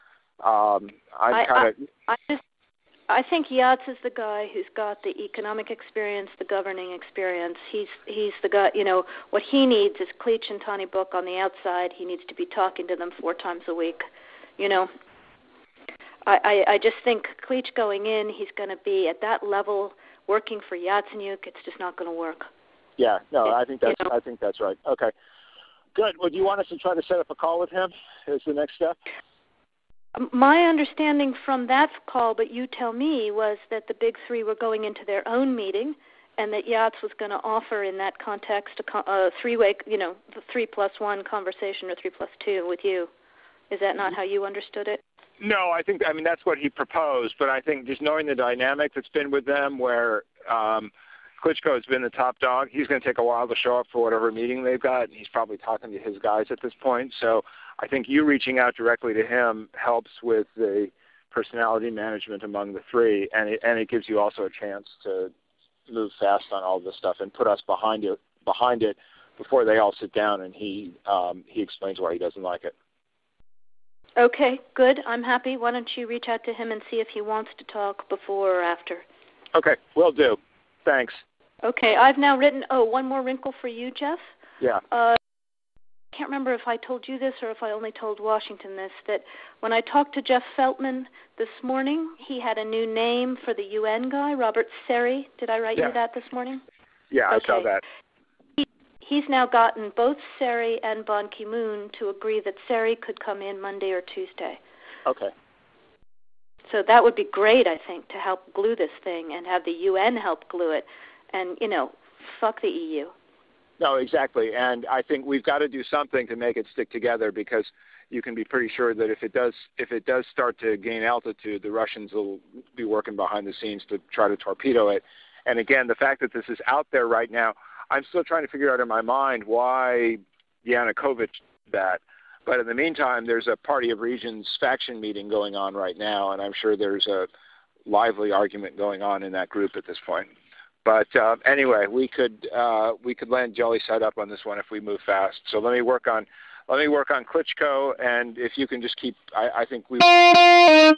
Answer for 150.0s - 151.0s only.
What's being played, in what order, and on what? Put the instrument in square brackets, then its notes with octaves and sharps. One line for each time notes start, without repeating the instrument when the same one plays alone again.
[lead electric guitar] F4
F4
D#4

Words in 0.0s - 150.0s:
Um, I'm kind of. I, I just I think Yats is the guy who's got the economic experience, the governing experience. He's he's the guy. You know what he needs is Cleach and Tony Book on the outside. He needs to be talking to them four times a week. You know, I I, I just think Cleach going in, he's going to be at that level working for Yatsenyuk. It's just not going to work. Yeah, no, I think that's you know? I think that's right. Okay, good. Well, do you want us to try to set up a call with him? Is the next step? My understanding from that call, but you tell me, was that the big three were going into their own meeting, and that Yachts was going to offer in that context a, a three-way, you know, the three plus one conversation or three plus two with you. Is that not how you understood it? No, I think I mean that's what he proposed, but I think just knowing the dynamic that's been with them, where um, Klitschko has been the top dog, he's going to take a while to show up for whatever meeting they've got, and he's probably talking to his guys at this point. So I think you reaching out directly to him helps with the personality management among the three, and it, and it gives you also a chance to move fast on all this stuff and put us behind it behind it before they all sit down and he um, he explains why he doesn't like it. Okay, good. I'm happy. Why don't you reach out to him and see if he wants to talk before or after? Okay, will do. Thanks. Okay, I've now written. Oh, one more wrinkle for you, Jeff. Yeah. Uh, can't remember if I told you this or if I only told Washington this, that when I talked to Jeff Feltman this morning, he had a new name for the UN guy, Robert Seri. Did I write yeah. you that this morning? Yeah, okay. I saw that. He, he's now gotten both Seri and Ban Ki-moon to agree that Seri could come in Monday or Tuesday. Okay. So that would be great, I think, to help glue this thing and have the UN help glue it. And, you know, fuck the EU. No, exactly. And I think we've got to do something to make it stick together because you can be pretty sure that if it does if it does start to gain altitude, the Russians will be working behind the scenes to try to torpedo it. And again, the fact that this is out there right now, I'm still trying to figure out in my mind why Yanukovych did that. But in the meantime, there's a Party of Regions faction meeting going on right now, and I'm sure there's a lively argument going on in that group at this point. But uh, anyway, we could uh, we could land jelly side up on this one if we move fast. So let me work on let me work on Klitschko, and if you can just keep, I, I think we